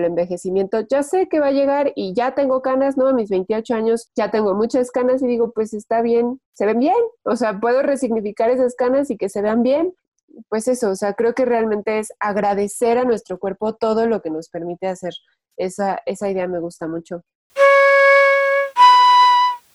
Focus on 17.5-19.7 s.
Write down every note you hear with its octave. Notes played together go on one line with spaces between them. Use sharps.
C#5
B5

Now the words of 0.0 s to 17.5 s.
el envejecimiento, ya sé que va a llegar y ya tengo canas, ¿no? A mis 28 años ya tengo muchas canas y digo, pues está bien, se ven bien. O sea, puedo resignificar esas canas y que se vean bien. Pues eso, o sea, creo que realmente es agradecer a nuestro cuerpo todo lo que nos permite hacer. Esa, esa idea me gusta mucho.